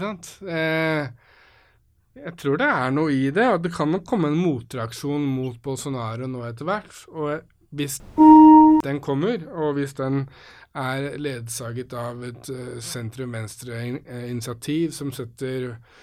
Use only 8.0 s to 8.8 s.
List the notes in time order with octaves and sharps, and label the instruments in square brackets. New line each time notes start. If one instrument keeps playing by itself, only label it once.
[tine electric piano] D#4 [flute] A#5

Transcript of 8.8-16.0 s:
den kommer, og hvis den er ledsaget av et uh, sentrum-venstre-initiativ som setter